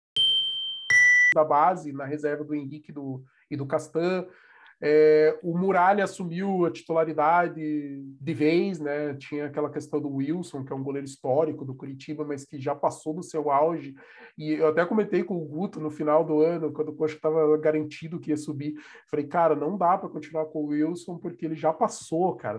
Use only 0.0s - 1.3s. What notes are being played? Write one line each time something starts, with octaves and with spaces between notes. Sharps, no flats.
G7
B6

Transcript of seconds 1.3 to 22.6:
da base na reserva do Henrique do, e do Castan. É, o Muralha assumiu a titularidade de vez, né? Tinha aquela questão do Wilson, que é um goleiro histórico do Curitiba, mas que já passou do seu auge. E eu até comentei com o Guto no final do ano, quando o Coxa estava garantido que ia subir. Falei, cara, não dá para continuar com o Wilson, porque ele já passou, cara.